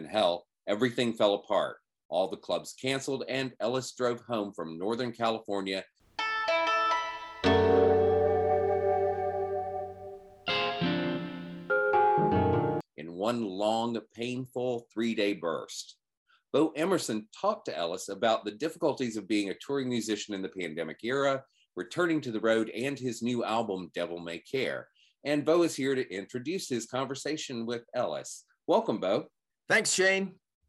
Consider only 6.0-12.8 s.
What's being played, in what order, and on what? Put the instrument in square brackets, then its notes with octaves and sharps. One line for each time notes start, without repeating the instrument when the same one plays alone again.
[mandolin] A4
E4
A4
B5
[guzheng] F#2 A3 [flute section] G4 D5 F#5
[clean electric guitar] G#4 C5 F5
F3 C4 D4
[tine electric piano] G#4 [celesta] C5 F6
[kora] F#4 G4 [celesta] G#5
[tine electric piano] D#3 F3 G#3
[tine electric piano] F#2 A#2 [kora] D#3 A3
[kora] A#2 [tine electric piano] D3